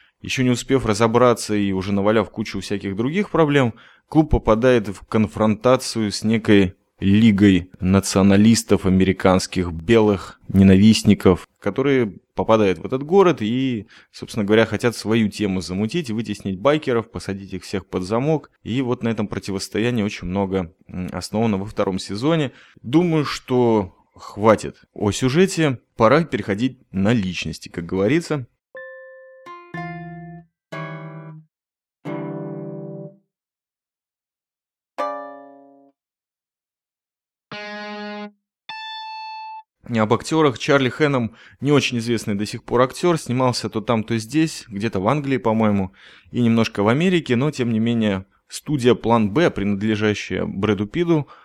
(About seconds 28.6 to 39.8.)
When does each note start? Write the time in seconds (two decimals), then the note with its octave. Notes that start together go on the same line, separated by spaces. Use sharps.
28.75 C5 A6
29.46 F4
29.74 D2 E3 F4 F5 A6
30.72 D#3 E3 G3 C#5
32.05 D3 E3 G3
34.98 C#3 D5
37.53 G#3
38.70 A5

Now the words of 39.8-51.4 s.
Об актерах Чарли Хэном не очень известный до сих пор актер, снимался то там, то здесь, где-то в Англии, по-моему, и немножко в Америке, но тем не менее студия План Б, принадлежащая Брэду Пиду,